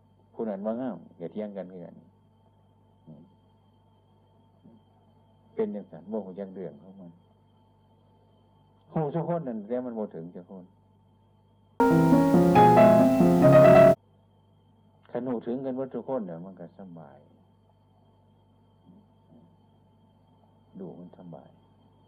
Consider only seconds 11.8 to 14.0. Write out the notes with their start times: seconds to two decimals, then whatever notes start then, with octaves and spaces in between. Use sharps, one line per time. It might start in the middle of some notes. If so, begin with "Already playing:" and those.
Already playing: C4 A#4 A#5
11.90 E3
12.12 C#4
12.34 F3
12.55 B2 G#4 G#5
12.77 G#3 E5
12.99 C4
13.20 F3
13.42 C#3 D#5
13.53 D#5
13.64 F#3 E5
13.75 E5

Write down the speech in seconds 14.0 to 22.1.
ขนูถึงกันว่าทุกคนเนี่ยมันก็สบายดูมันสบาย